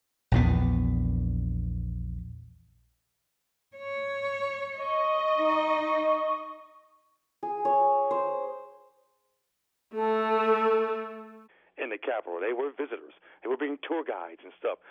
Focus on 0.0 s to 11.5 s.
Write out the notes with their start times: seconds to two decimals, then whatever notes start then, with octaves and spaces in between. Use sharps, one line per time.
0.32 A#1 E2 B3
3.76 C#5
4.79 D#5 C#6
5.37 D#4
7.43 G#4
7.65 C#5
8.11 C5
9.94 A3 A4